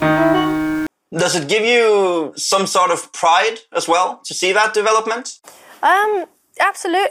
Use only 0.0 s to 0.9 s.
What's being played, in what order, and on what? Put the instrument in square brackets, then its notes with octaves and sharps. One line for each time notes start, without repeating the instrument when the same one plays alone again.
[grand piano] D#3 [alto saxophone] D#4
[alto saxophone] E4
F#4